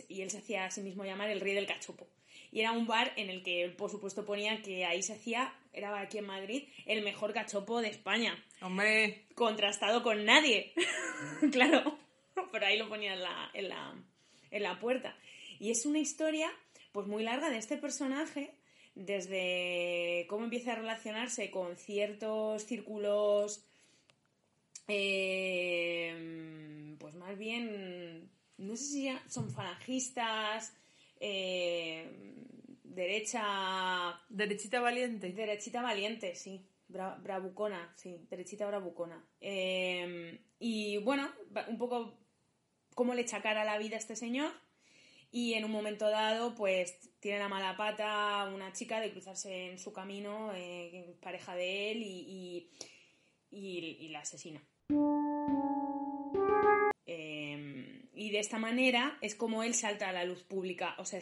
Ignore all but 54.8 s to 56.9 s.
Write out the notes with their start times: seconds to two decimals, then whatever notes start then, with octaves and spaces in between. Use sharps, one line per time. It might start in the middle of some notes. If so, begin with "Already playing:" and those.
54.90 D4
55.48 C#4
56.34 G4
56.49 G#4
56.63 G#4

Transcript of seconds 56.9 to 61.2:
Eh, y de esta manera es como él salta a la luz pública, o sea,